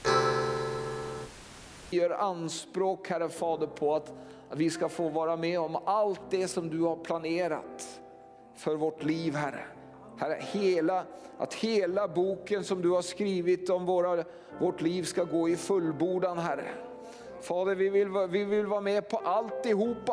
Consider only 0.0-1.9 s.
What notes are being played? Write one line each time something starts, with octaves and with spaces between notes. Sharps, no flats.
D2 C3 E4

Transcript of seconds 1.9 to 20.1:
gör anspråk, Herre Fader, på att, att vi ska få vara med om allt det som du har planerat för vårt liv, Herre. Herre, hela, att hela boken som du har skrivit om våra, vårt liv ska gå i fullbordan, Herre. Fader, vi vill, vi vill vara med på alltihopa,